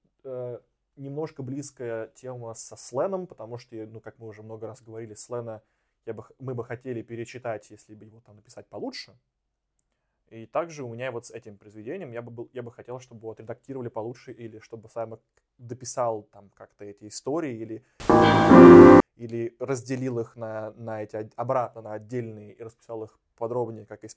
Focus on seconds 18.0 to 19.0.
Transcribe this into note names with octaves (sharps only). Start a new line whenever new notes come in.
A1
G2 F3 C4 G4